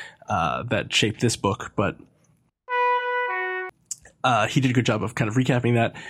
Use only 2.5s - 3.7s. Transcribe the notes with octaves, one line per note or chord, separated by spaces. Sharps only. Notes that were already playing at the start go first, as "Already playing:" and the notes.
B4
B4
F#4